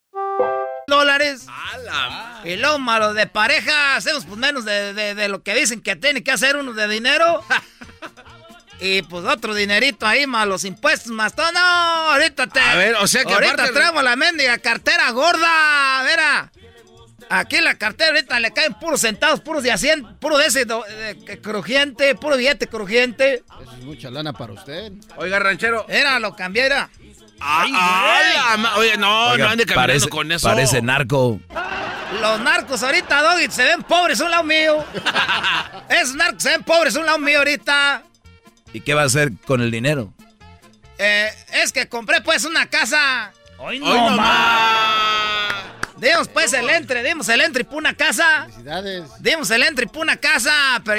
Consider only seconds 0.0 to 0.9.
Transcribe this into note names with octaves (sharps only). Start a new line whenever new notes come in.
G4
C5 E5 G5